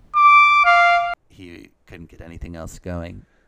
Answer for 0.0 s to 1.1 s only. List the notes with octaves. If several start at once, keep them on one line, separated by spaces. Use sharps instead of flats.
D6
F5